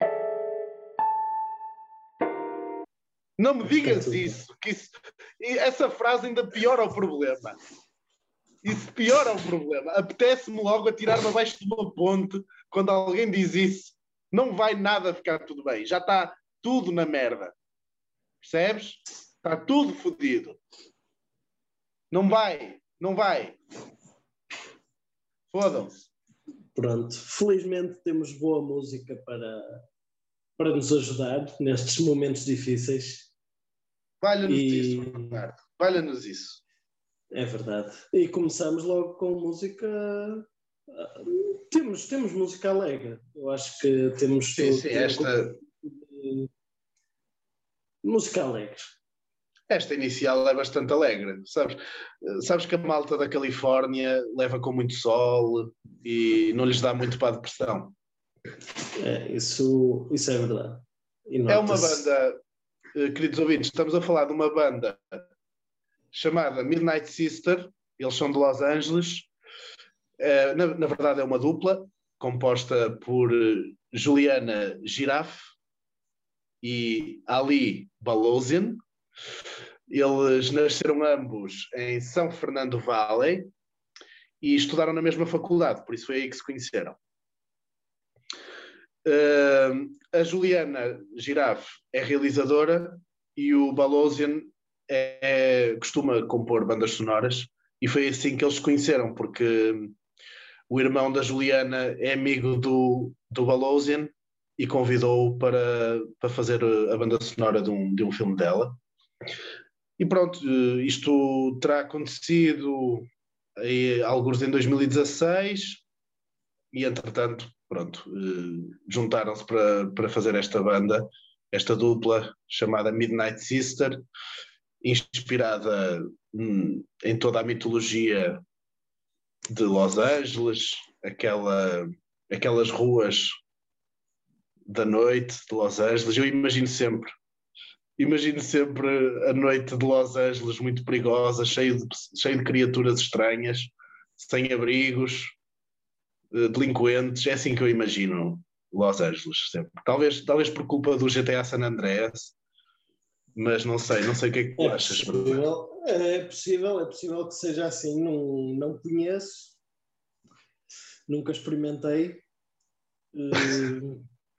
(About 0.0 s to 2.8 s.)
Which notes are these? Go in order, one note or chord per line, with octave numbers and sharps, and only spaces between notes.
G#4 A4 D5 E5
A5
D#4 F4 G4 A#4 B4 F5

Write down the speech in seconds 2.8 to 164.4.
Não me digas tudo. isso, que isso, essa frase ainda piora o problema. Isso piora o problema. Apetece-me logo atirar-me abaixo de uma ponte quando alguém diz isso. Não vai nada ficar tudo bem. Já está tudo na merda. Percebes? Está tudo fodido. Não vai, não vai. Fodam-se. Pronto, felizmente temos boa música para, para nos ajudar nestes momentos difíceis. Valha-nos E- isso, Bernardo. Valha-nos isso. É verdade. E começamos logo com música. Temos, temos música alegre. Eu acho que temos. Sim, sim, esta, Música alegre. Esta inicial é bastante alegre, sabes? Sabes que a malta da Califórnia leva com muito sol e não lhes dá muito para a depressão. É, isso, isso é verdade. É uma banda, eh, queridos ouvintes, estamos a falar de uma banda chamada Midnight Sister, eles são de Los Angeles. Eh, Na, na verdade, é uma dupla composta por eh, Juliana Giraffe e Ali Balosian. Eles nasceram ambos em São Fernando Valley e estudaram na mesma faculdade, por isso foi aí que se conheceram. Uh, a Juliana Giraffe é realizadora e o Balosian é, é- costuma compor bandas sonoras e foi assim que eles se conheceram, porque o irmão da Juliana é amigo do, do Balosian e convidou-o para, para fazer a banda sonora de um, de um filme dela. E pronto, eh, isto terá acontecido aí, alguns em 2016 e entretanto, pronto, eh, juntaram-se para, para fazer esta banda, esta dupla chamada Midnight Sister, inspirada hum, em toda a mitologia de Los Angeles, aquela, aquelas ruas da noite de Los Angeles. Eu imagino sempre, imagino sempre a noite de Los Angeles muito perigosa, cheio de, cheio de criaturas estranhas, sem abrigos, eh, delinquentes, é assim que eu imagino Los Angeles sempre. Talvez, talvez por culpa do GTA San Andreas, mas não sei, não sei o que é que tu É achas. possível, é possível, é possível que seja assim, não, não conheço, nunca experimentei. Eh,